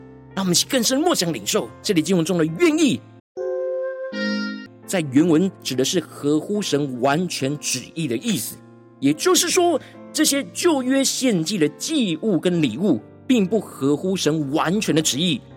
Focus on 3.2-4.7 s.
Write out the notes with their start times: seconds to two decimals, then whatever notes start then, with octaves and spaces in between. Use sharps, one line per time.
3.37 F#4 G#4 C5
4.12 G#3 C4 D#4 A#4